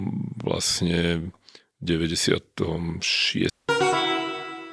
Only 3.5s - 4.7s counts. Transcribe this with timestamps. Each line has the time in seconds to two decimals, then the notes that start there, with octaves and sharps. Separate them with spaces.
3.69 A#4
3.80 F#4
3.92 E4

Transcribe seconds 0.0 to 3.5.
vlastne v 96.